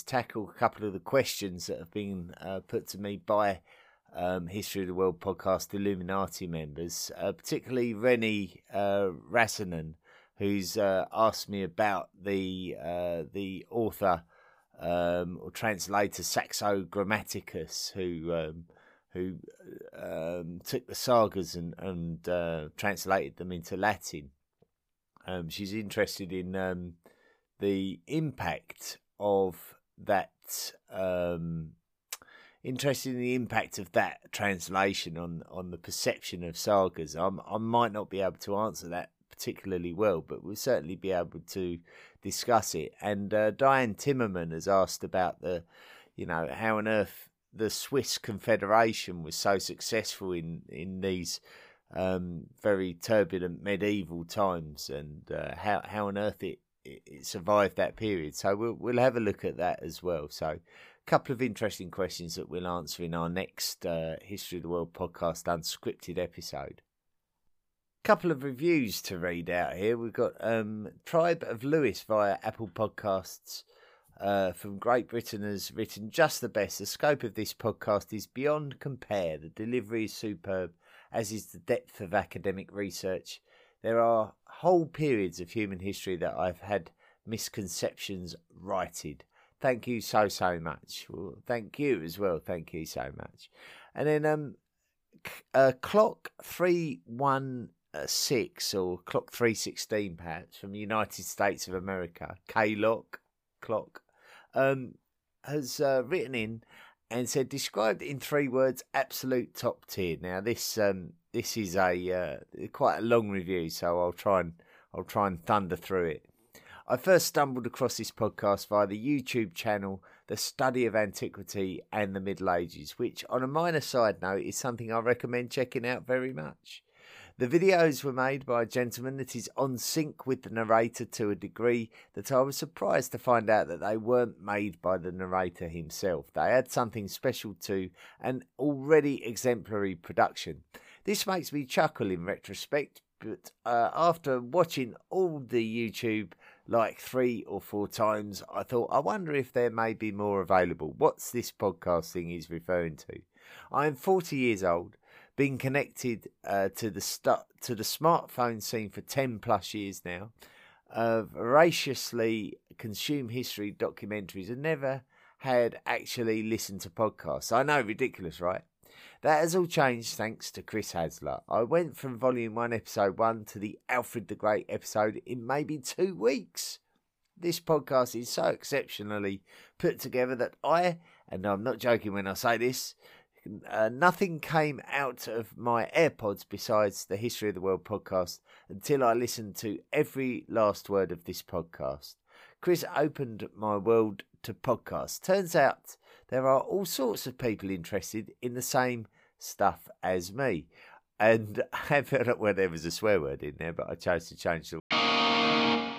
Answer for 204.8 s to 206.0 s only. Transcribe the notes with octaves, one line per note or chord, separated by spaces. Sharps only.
A#3 C#4 D#4